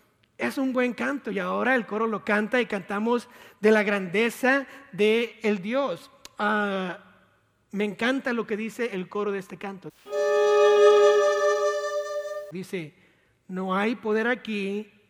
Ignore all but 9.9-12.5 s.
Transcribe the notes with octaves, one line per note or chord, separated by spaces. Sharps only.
G#4 D5